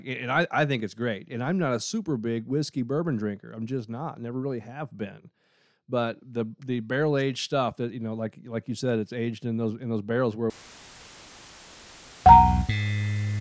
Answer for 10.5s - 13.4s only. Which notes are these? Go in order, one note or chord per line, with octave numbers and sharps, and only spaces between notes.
B1 E2 F#5 A#5
G#2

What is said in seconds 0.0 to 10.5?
and I, I think it's great. And I'm not a super big whiskey bourbon drinker. I'm just not. Never really have been. But the the barrel aged stuff that you know, like like you said, it's aged in those in those barrels where